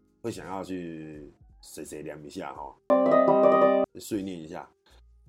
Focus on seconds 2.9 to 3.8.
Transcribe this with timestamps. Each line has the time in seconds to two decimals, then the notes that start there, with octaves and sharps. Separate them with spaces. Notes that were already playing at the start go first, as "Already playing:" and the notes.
Already playing: G3 C4 D5
3.06 E5
3.11 D#5
3.27 G3
3.43 D5
3.52 D#5
3.61 D5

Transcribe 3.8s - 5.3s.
碎念一下。